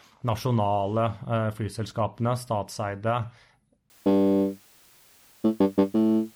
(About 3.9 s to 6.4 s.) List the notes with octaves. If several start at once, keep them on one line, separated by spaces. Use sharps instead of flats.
G2
A2
G2
G2
A2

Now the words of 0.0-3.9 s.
nasjonale eh, flyselskapene, statseide,